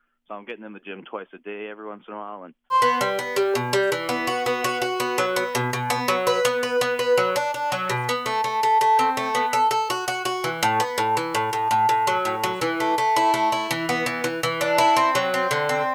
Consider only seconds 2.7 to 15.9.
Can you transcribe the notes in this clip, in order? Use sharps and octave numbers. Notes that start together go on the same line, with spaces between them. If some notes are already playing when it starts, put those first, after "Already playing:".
Already playing: C5
B3
G3
B3
G3
B2
G3
E3
B3
F#4
B3
F#4
F#4
B3
F#3
B3
B2
B2
B3
F#3
B4
B3
B4
B3
B4
F#3
D4
D4
F#3
B2
B3
A3
A3
A3
A3
C4
A3
B3
A4
A4
F#4
F#4
F#4
E3
A2
B3
A2
E3
A2
A2
A2
A2
F#3
A2
F#3
E3
A3
A3
E4
A3
E4
E3
B3
E3
E3
E3
D4
E4
C4
F#3
C4
D3
C4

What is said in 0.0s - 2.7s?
So I'm getting in the gym twice a day every once in a while, and